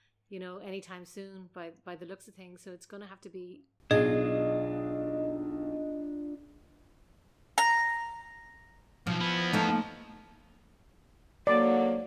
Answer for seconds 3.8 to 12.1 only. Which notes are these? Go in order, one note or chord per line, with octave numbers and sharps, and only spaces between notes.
B1 D4 F4 G#4 D#5
A#5
B1 F3
B3 E4
F3 A3 D#4
G#2 D3 F#3 A#3 D5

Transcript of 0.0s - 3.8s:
you know, anytime soon. By by the looks of things, so it's going to have to be